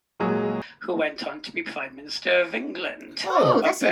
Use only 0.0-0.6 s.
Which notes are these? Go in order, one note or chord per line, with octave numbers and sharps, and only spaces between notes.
A#2 F#3 G#3 G#4